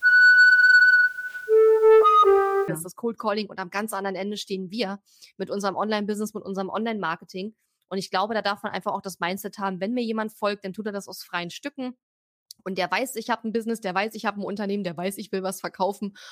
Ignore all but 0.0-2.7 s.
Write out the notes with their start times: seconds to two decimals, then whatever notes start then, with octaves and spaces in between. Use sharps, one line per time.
0.03 F#6
1.49 A4
1.81 A4
2.03 D#6
2.24 G4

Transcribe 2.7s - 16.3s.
ja. ist das Cold Calling und am ganz anderen Ende stehen wir mit unserem Online-Business, mit unserem Online-Marketing. Und ich glaube, da darf man einfach auch das Mindset haben, wenn mir jemand folgt, dann tut er das aus freien Stücken. Und der weiß, ich habe ein Business, der weiß, ich habe ein Unternehmen, der weiß, ich will was verkaufen.